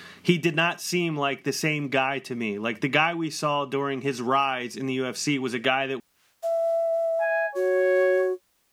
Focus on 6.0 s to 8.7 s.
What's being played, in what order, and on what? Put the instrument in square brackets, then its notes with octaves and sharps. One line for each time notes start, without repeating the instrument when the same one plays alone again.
[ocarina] E5
[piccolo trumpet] G#5
[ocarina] F#4 [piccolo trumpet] C#5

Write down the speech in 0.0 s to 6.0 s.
He did not seem like the same guy to me. Like the guy we saw during his rise in the UFC was a guy that